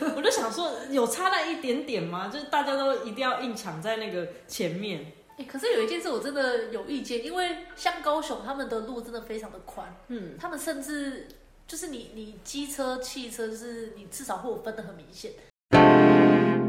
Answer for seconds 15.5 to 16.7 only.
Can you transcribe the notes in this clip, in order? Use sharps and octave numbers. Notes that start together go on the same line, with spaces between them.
C3 F3 G#3 A3 D4 D#5 F#5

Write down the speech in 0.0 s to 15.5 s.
我就想说，有差那一点点吗？就是大家都一定要硬抢在那个前面。哎、可是有一件事我真的有意见，因为像高雄他们的路真的非常的宽，嗯，他们甚至就是你你机车、汽车，就是你至少会有分的很明显。